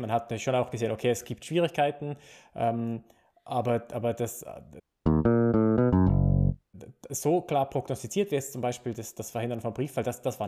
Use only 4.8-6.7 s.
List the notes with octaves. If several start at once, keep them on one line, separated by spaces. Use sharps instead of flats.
D#2
A#2
A2
B2
F#2
F#1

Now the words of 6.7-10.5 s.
so klar prognostiziert wie es zum Beispiel das, das Verhindern von Briefwahl, das, das war